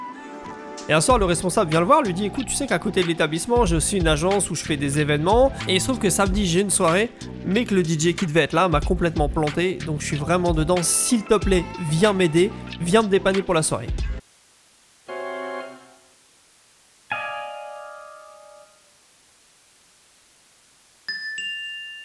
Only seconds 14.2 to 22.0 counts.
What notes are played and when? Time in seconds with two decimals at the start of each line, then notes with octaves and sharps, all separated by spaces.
15.08 C3 C4 F#4 C#5 G#5 C6 F6
17.12 D5 D#5 F5 G#5
21.08 A6
21.38 F7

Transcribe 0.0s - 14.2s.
Et un soir, le responsable vient le voir, lui dit Écoute, tu sais qu'à côté de l'établissement, j'ai aussi une agence où je fais des événements. Et il se trouve que samedi, j'ai une soirée, mais que le DJ qui devait être là m'a complètement planté. Donc je suis vraiment dedans. S'il te plaît, viens m'aider, viens me dépanner pour la soirée.